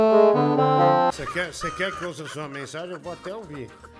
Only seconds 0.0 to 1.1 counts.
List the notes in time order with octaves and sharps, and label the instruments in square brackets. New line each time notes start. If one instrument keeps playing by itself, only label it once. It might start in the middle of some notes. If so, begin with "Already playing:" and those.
Already playing: [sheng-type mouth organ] A3
[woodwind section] G#3
[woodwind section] D3 [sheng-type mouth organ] B3
[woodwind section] D3 [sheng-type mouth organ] C4
[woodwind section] F3